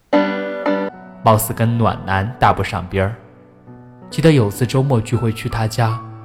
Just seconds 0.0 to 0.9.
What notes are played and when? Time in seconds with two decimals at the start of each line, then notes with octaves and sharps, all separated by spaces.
0.13 G3 B3 D4
0.66 G3 B3 D4 D5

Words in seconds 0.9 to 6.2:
貌似跟暖男搭不上边儿。记得有次周末聚会去他家，